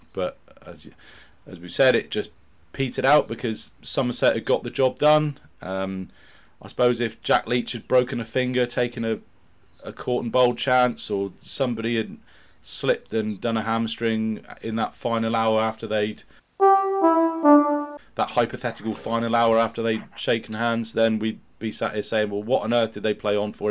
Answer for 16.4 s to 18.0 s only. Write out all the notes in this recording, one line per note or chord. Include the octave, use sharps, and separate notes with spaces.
G4
E4
D4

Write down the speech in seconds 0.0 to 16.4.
But as as we said, it just petered out because Somerset had got the job done. Um, I suppose if Jack Leach had broken a finger, taken a a caught and bowl chance, or somebody had slipped and done a hamstring in that final hour after they'd